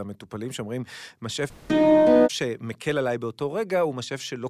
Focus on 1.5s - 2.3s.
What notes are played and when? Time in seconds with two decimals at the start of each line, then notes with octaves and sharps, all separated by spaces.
1.70 F#3 D4 D#4 F4 D#5
2.06 B3 B4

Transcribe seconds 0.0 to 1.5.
המטופלים שאומרים, משאף